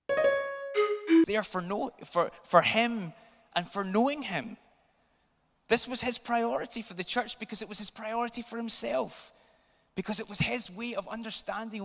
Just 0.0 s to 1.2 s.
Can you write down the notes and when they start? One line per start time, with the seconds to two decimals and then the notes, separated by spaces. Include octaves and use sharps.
0.09 C#5
0.17 D#5
0.24 C#5
0.75 G#4
1.08 E4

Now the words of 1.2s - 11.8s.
there for, know, for, for him and for knowing him. This was his priority for the church because it was his priority for himself, because it was his way of understanding